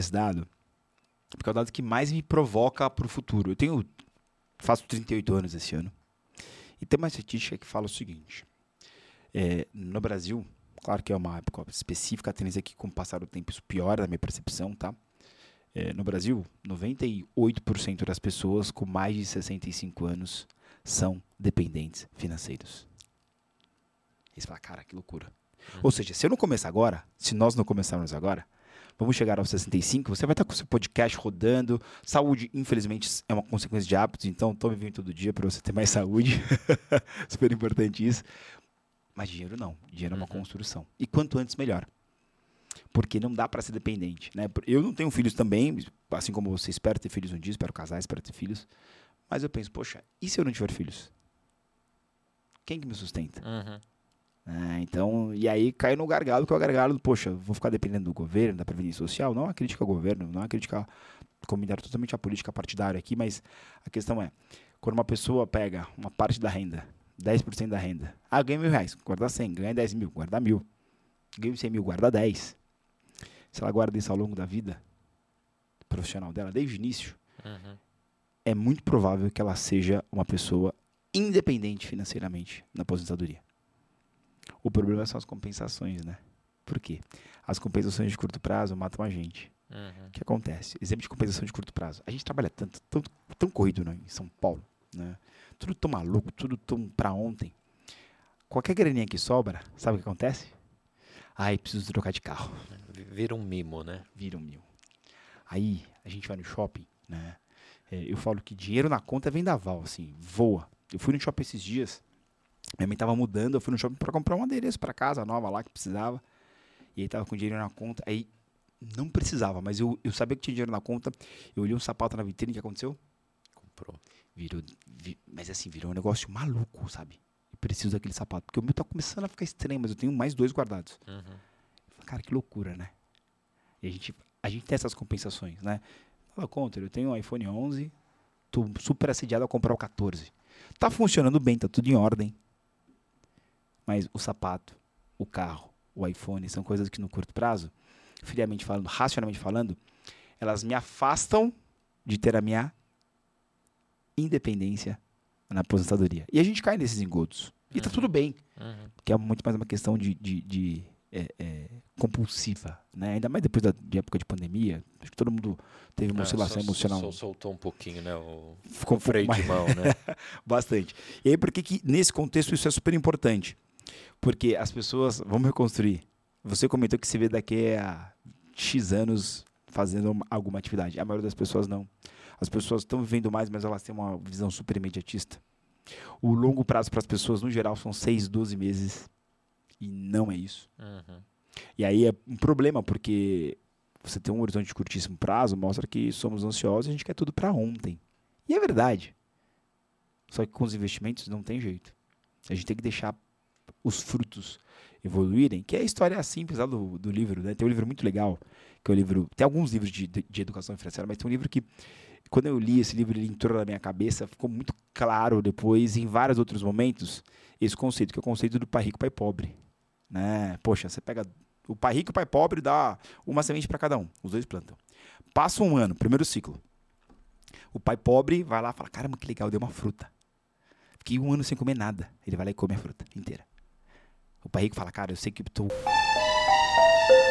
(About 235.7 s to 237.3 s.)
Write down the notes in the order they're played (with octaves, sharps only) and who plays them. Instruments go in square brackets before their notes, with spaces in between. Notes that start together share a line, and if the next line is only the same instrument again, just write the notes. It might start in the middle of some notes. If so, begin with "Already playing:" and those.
Already playing: [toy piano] C5
[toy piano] G#5 [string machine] A5
[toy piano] D#5 [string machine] B5
[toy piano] G5 [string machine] A#5
[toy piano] E5
[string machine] A5
[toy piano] C5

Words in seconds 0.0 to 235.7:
esse dado, porque é o dado que mais me provoca para o futuro. Eu tenho, faço 38 anos esse ano, e tem uma estatística que fala o seguinte: é, no Brasil, claro que é uma época específica, a tendência é que com o passar do tempo isso piora na minha percepção, tá? É, no Brasil, 98% das pessoas com mais de 65 anos são dependentes financeiros. E você fala, cara, que loucura. Ou seja, se eu não começar agora, se nós não começarmos agora, vamos chegar aos 65, você vai estar com o seu podcast rodando. Saúde, infelizmente, é uma consequência de hábitos, então tome vinho todo dia para você ter mais saúde. Super importante isso. Mas dinheiro não. Dinheiro é uma Uhum. construção. E quanto antes, melhor. Porque não dá para ser dependente. Né? Eu não tenho filhos também, assim como você espera ter filhos um dia, espero casar, espero ter filhos. Mas eu penso, poxa, e se eu não tiver filhos? Quem que me sustenta? Uhum. É, então, e aí cai no gargalo, que é o gargalo, poxa, vou ficar dependendo do governo, da previdência social. Não é uma crítica ao governo, não é uma crítica comentário totalmente a política partidária aqui, mas a questão é, quando uma pessoa pega uma parte da renda, 10% da renda, ah, ganha mil reais, guarda 100, ganha 10 mil, guarda mil, ganha 100 mil, guarda 10. Se ela guarda isso ao longo da vida profissional dela, desde o início, Uhum. é muito provável que ela seja uma pessoa independente financeiramente na aposentadoria. O problema são as compensações, né? Por quê? As compensações de curto prazo matam a gente. Uhum. O que acontece? Exemplo de compensação de curto prazo. A gente trabalha tanto, tão, tão corrido né, em São Paulo, né? Tudo tão maluco, tudo tão pra ontem. Qualquer graninha que sobra, sabe o que acontece? Ai, preciso trocar de carro. Vira um mimo, né? Vira um mil. Aí, a gente vai no shopping, né? É, eu falo que dinheiro na conta é vendaval, assim, voa. Eu fui no shopping esses dias, minha mãe tava mudando, eu fui no shopping pra comprar um adereço pra casa nova lá que precisava. E aí tava com dinheiro na conta, aí não precisava, mas eu, eu sabia que tinha dinheiro na conta. Eu olhei um sapato na vitrine, o que aconteceu? Comprou. Virou, vi- mas assim, virou um negócio maluco, sabe? Eu preciso daquele sapato, porque o meu tá começando a ficar estranho, mas eu tenho mais dois guardados. Uhum. Eu falei, Cara, que loucura, né? E a gente, a gente tem essas compensações, né? Fala contra, eu tenho um iPhone 11, tô super assediado a comprar o 14. Tá funcionando bem, tá tudo em ordem. Mas o sapato, o carro, o iPhone são coisas que no curto prazo, friamente falando, racionalmente falando, elas me afastam de ter a minha independência na aposentadoria. E a gente cai nesses engodos. E tá Uhum. tudo bem Uhum. que é muito mais uma questão de, de, de, é, é, compulsiva, né? Ainda mais depois da de época de pandemia, acho que todo mundo teve uma Ah, oscilação sol- emocional. sol- soltou um pouquinho, né? O, Ficou um freio de mão, né? Bastante. E aí, por que que nesse contexto isso é super importante? Porque as pessoas, vamos reconstruir. Você comentou que se vê daqui a X anos fazendo uma- alguma atividade. A maioria das pessoas não. As pessoas estão vivendo mais, mas elas têm uma visão super imediatista. O longo prazo para as pessoas, no geral, são 6, 12 meses. E não é isso. Uhum. E aí é um problema, porque você tem um horizonte de curtíssimo prazo, mostra que somos ansiosos e a gente quer tudo para ontem. E é verdade. Só que com os investimentos não tem jeito. A gente tem que deixar os frutos evoluírem, que é a história simples lá do, do livro. Né? Tem um livro muito legal, que é o livro. Tem alguns livros de, de, de educação financeira, mas tem um livro que, quando eu li esse livro, ele entrou na minha cabeça, ficou muito claro depois, em vários outros momentos, esse conceito, que é o conceito do pai rico, pai pobre. Né? Poxa, você pega o pai rico e o pai pobre dá uma semente para cada um. Os dois plantam. Passa um ano, primeiro ciclo. O pai pobre vai lá e fala: Caramba, que legal, deu uma fruta. Fiquei um ano sem comer nada. Ele vai lá e come a fruta inteira. O pai rico fala: Cara, eu sei que estou